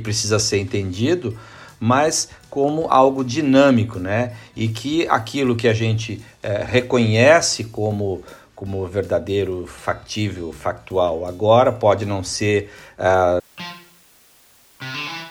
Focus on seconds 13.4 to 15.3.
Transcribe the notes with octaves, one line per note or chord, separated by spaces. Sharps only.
F3
C3
D3
E3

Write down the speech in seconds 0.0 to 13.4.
precisa ser entendido, mas como algo dinâmico, né? E que aquilo que a gente é, reconhece como como verdadeiro, factível, factual. Agora pode não ser uh,